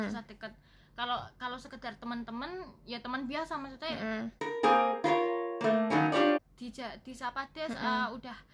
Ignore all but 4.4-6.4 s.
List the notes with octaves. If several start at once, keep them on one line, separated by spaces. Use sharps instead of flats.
A#4
A#3 C4 G#4 A#4
F4 A#4 C5 C#5
A3 A#3
D#3 F#3 A#3 C#4
D4 F4 G4 C#5 D5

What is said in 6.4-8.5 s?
di disapa des ah, udah